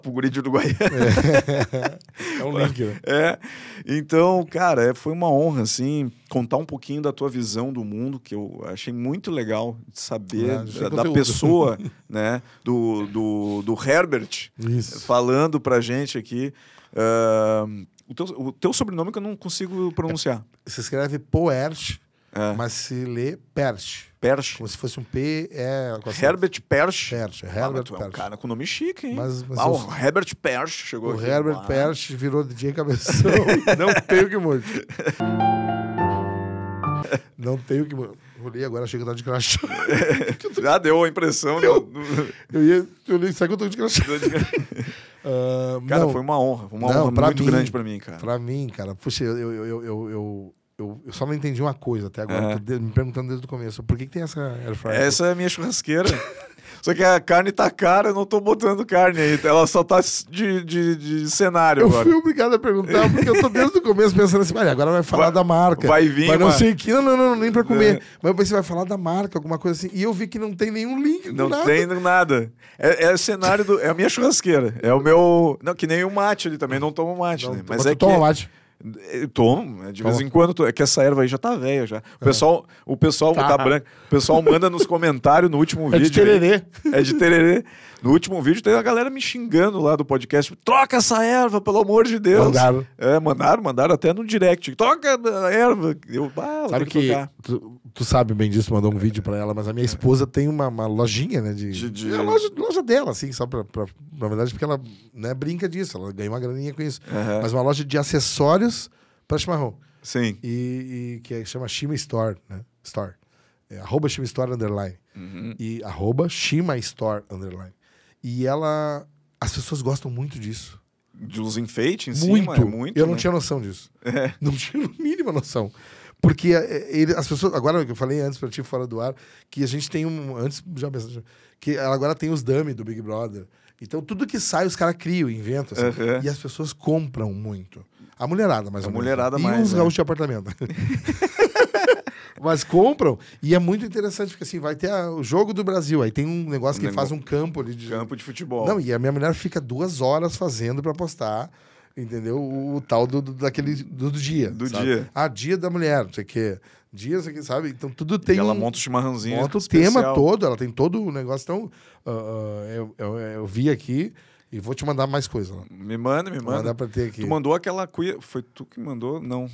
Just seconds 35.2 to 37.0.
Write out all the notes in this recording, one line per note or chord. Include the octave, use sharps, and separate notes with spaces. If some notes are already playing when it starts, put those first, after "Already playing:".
Already playing: A2 F3 F5
G5
F5
G2 F3 A5
D3 D6